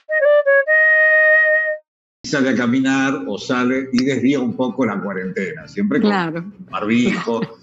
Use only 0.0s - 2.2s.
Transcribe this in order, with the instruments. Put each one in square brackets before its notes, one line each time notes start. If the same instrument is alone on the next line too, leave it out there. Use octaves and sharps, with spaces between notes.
[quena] D#5
C#5
D5
C#5
D#5